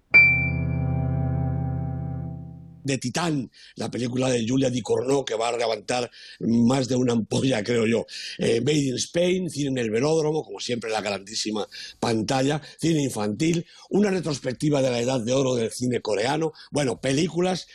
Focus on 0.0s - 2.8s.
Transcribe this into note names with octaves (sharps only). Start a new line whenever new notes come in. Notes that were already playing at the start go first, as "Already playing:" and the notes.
E2 C3 D7